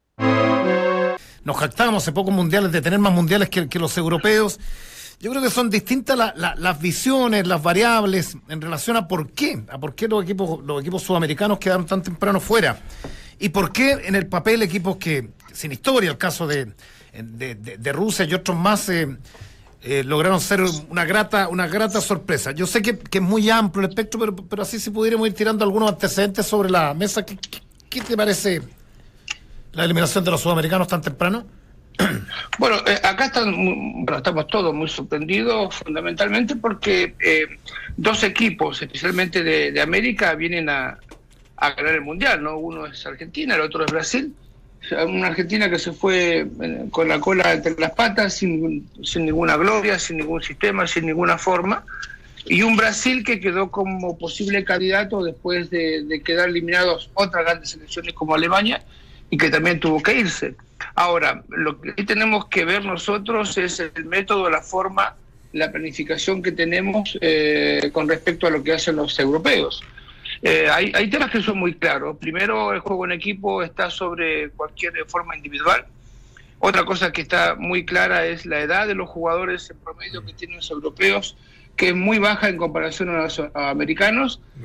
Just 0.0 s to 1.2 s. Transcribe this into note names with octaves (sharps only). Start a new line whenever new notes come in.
A2 C4 E4 C#5 C6 D#6
F#3 C5 C#5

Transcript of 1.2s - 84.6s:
Nos jactamos hace pocos mundiales de tener más mundiales que, los europeos. Yo creo que son distintas las visiones, las variables en relación a por qué, a por qué los equipos, los equipos sudamericanos quedaron tan temprano fuera. Y por qué en el papel equipos que, sin historia, el caso de, de, Rusia y otros más, eh, eh, lograron ser una grata, una grata sorpresa. Yo sé que, es muy amplio el espectro, pero, pero así si pudiéramos ir tirando algunos antecedentes sobre la mesa, ¿qué, qué, te parece la eliminación de los sudamericanos tan temprano? Bueno, eh, acá están, estamos todos muy sorprendidos fundamentalmente porque eh, dos equipos, especialmente de, de América, vienen a, a ganar el Mundial, ¿no? Uno es Argentina, el otro es Brasil una Argentina que se fue eh, con la cola entre las patas, sin, sin ninguna gloria, sin ningún sistema, sin ninguna forma, y un Brasil que quedó como posible candidato después de, quedar eliminados otras grandes selecciones como Alemania y que también tuvo que irse. Ahora, lo que tenemos que ver nosotros es el método, la forma, la planificación que tenemos eh, con respecto a lo que hacen los europeos. Eh, hay, hay temas que son muy claros. Primero, el juego en equipo está sobre cualquier forma individual. Otra cosa que está muy clara es la edad de los jugadores en promedio que tienen los europeos, que es muy baja en comparación a los americanos,